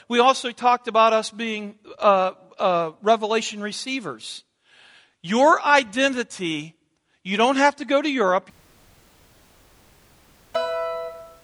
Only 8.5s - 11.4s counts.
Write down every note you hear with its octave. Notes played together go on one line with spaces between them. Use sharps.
B4 E5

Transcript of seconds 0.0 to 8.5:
We also talked about us being, uh, uh, revelation receivers. Your identity, you don't have to go to Europe.